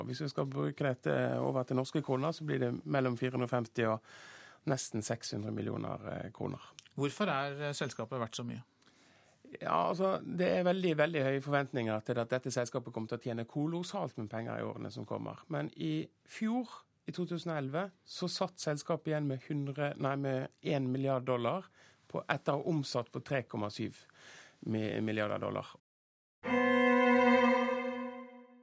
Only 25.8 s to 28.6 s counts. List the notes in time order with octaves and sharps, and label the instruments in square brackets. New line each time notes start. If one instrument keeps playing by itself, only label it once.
[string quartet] B3 C5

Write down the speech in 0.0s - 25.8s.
Hvis vi skal bruke dette over til norske kroner, så blir det mellom 450 og nesten 600 millioner eh, kroner. Hvorfor er eh, selskapet verdt så mye? Ja, altså, Det er veldig veldig høye forventninger til at dette selskapet kommer til å tjene kolossalt med penger i årene som kommer. Men i fjor, i 2011, så satt selskapet igjen med, 100, nei, med 1 milliard dollar på, etter å ha omsatt på 3,7 milliarder dollar.